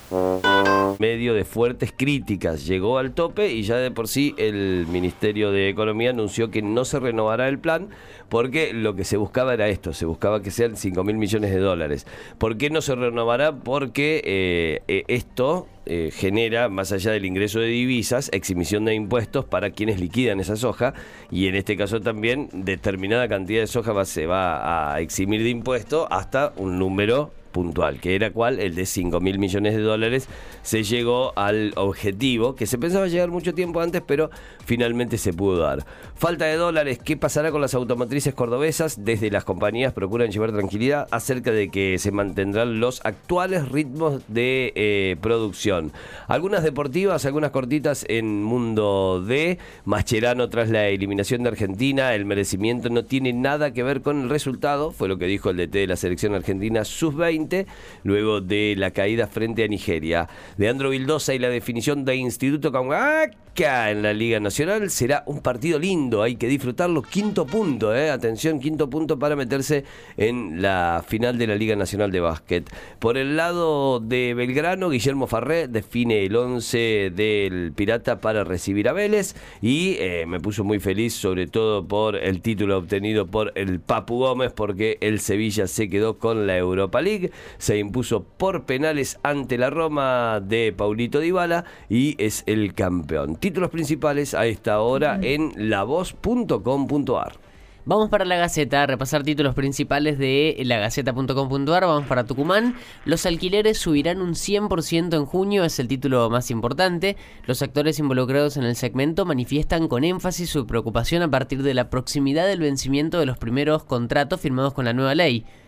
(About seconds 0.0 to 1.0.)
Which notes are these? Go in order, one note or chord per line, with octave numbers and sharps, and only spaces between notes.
F#2
G2 B4
C5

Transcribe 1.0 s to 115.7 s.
medio de fuertes críticas. Llegó al tope y ya de por sí el Ministerio de Economía anunció que no se renovará el plan porque lo que se buscaba era esto, se buscaba que sean 5 mil millones de dólares. ¿Por qué no se renovará? Porque eh, eh, esto eh, genera, más allá del ingreso de divisas, exhibición de impuestos para quienes liquidan esa soja y en este caso también determinada cantidad de soja se va a eximir de impuesto hasta un número puntual, que era cuál, el de 5 mil millones de dólares, se llegó al objetivo, que se pensaba llegar mucho tiempo antes, pero finalmente se pudo dar. Falta de dólares, ¿qué pasará con las automotrices cordobesas? Desde las compañías procuran llevar tranquilidad acerca de que se mantendrán los actuales ritmos de eh, producción. Algunas deportivas, algunas cortitas en Mundo D, Mascherano tras la eliminación de Argentina, el merecimiento no tiene nada que ver con el resultado, fue lo que dijo el DT de la selección argentina sub-20 luego de la caída frente a Nigeria. Leandro Vildosa y la definición de Instituto Cahuaca en la Liga Nacional será un partido lindo, hay que disfrutarlo. Quinto punto, eh. atención, quinto punto para meterse en la final de la Liga Nacional de Básquet. Por el lado de Belgrano, Guillermo Farré define el 11 del Pirata para recibir a Vélez y eh, me puso muy feliz, sobre todo por el título obtenido por el Papu Gómez, porque el Sevilla se quedó con la Europa League se impuso por penales ante la Roma de Paulito Dybala y es el campeón. Títulos principales a esta hora en lavoz.com.ar. Vamos para la Gaceta, a repasar títulos principales de lagaceta.com.ar. Vamos para Tucumán. Los alquileres subirán un 100% en junio, es el título más importante. Los actores involucrados en el segmento manifiestan con énfasis su preocupación a partir de la proximidad del vencimiento de los primeros contratos firmados con la nueva ley